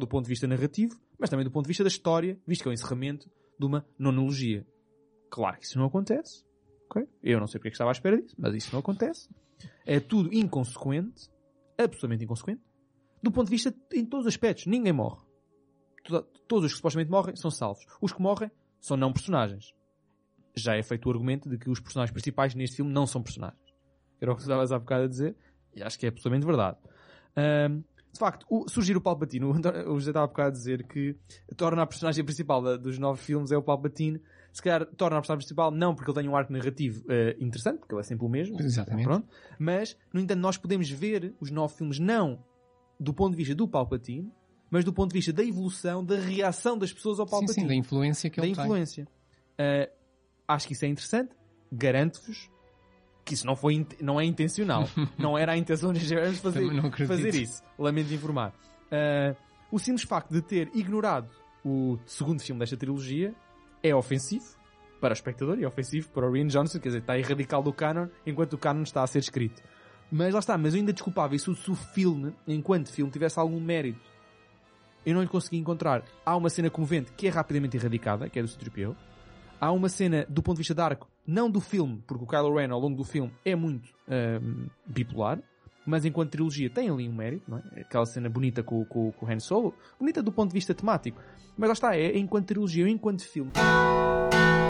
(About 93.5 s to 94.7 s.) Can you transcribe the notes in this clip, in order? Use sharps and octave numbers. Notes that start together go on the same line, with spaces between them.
E3 A3 F#4 B4
E3 A3 F#4 B4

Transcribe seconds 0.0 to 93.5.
do ponto de vista narrativo, mas também do ponto de vista da história, visto que é o encerramento de uma nonologia. Claro que isso não acontece. Ok? Eu não sei porque é que estava à espera disso, mas isso não acontece. É tudo inconsequente, absolutamente inconsequente, do ponto de vista em todos os aspectos. Ninguém morre. Todos os que supostamente morrem são salvos. Os que morrem são não personagens. Já é feito o argumento de que os personagens principais neste filme não são personagens. Era o que estavas há bocado a dizer, e acho que é absolutamente verdade. Ahm, de facto, o, surgir o Palpatine, o, António- o José estava há bocado a dizer que torna a personagem principal da- dos nove filmes é o Palpatine. Se calhar torna a personagem principal não porque ele tem um arco narrativo eh, interessante, porque ele é sempre o mesmo. Exatamente. Pronto. Mas, no entanto, nós podemos ver os nove filmes não do ponto de vista do Palpatine, mas do ponto de vista da evolução, da reação das pessoas ao Sim, Palpatine. sim, da influência que da ele tem. influência. Uh, acho que isso é interessante. Garanto-vos que isso não foi, não é intencional. não era a intenção de. Abrams fazer, fazer isso. Lamento informar. Uh, o simples facto de ter ignorado o segundo filme desta trilogia é ofensivo para o espectador e é ofensivo para o Rian Johnson, quer dizer, está radical do canon, enquanto o canon está a ser escrito. Mas lá está, mas eu ainda desculpava isso se o filme, enquanto filme, tivesse algum mérito. Eu não lhe consegui encontrar. Há uma cena comovente que é rapidamente erradicada, que é do Citripio. Há uma cena do ponto de vista de arco, não do filme, porque o Kylo Ren ao longo do filme é muito ahm, bipolar, mas enquanto trilogia tem ali um mérito, não é? Aquela cena bonita com, com, com o Han Solo, bonita do ponto de vista temático. Mas lá está, é enquanto trilogia, eu enquanto filme,